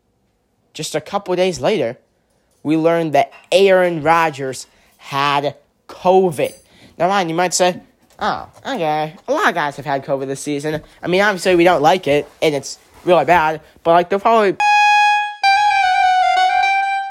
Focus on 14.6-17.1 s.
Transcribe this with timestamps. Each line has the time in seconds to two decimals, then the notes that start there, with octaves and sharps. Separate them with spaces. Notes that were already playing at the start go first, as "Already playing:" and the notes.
Already playing: G#5
15.43 G5
15.57 G#5
15.71 G5
15.83 F#5
15.94 G5
16.03 F#5
16.23 F5
16.37 F#5
16.49 G5
16.63 G5
16.82 G5